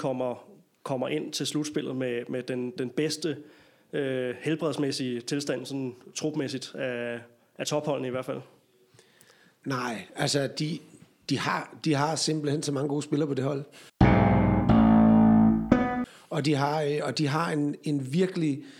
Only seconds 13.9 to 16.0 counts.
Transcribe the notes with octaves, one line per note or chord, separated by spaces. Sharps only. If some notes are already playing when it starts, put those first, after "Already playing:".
B1 G#2 C3
A1
B3